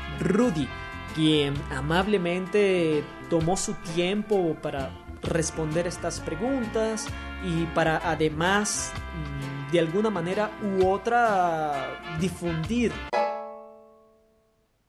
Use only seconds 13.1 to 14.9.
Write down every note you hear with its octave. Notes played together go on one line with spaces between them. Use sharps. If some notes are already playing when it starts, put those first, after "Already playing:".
A3 D5 E5 G#5 B5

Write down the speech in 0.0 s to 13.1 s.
Rudy, quien amablemente tomó su tiempo para responder estas preguntas y para además mm, de alguna manera u otra difundir